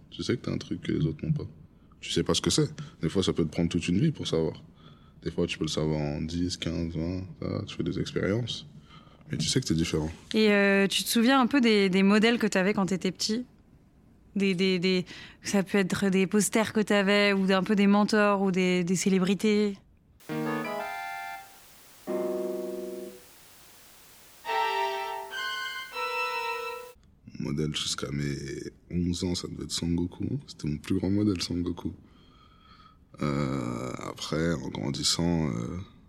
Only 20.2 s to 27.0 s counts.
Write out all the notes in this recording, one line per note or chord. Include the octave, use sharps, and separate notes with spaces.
D#3 A#3
B3 A4 C#5
G#3 E5 B5 D7
F5 G5 A5
G3 B3 C4 F4 F#4 D#5
G4 A4 E5 A#5
C6 F#6 G6
A#4 B4 E6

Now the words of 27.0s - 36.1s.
modèle jusqu'à mes 11 ans, ça devait être Sangoku. C'était mon plus grand modèle, Sangoku. Euh, après, en grandissant, euh,